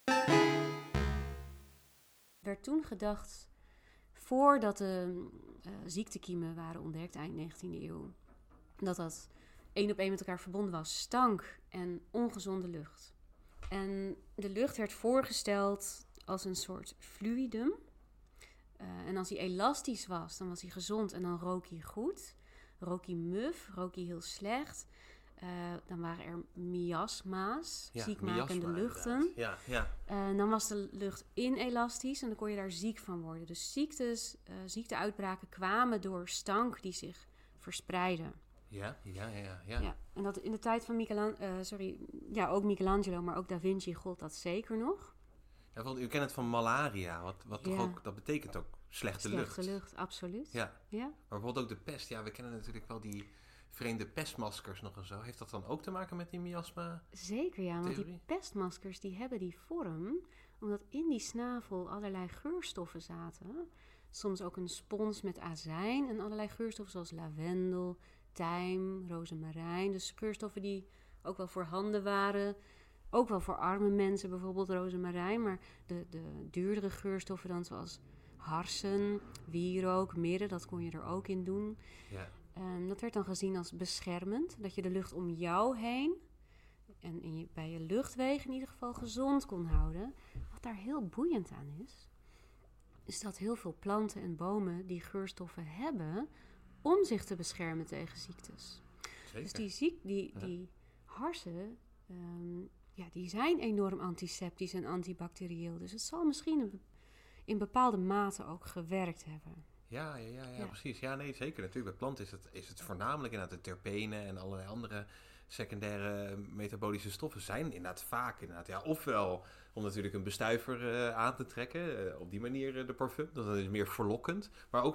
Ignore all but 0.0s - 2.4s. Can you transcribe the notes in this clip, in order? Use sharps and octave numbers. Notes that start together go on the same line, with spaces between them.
C4 A5
D3 E4 G#4
C#2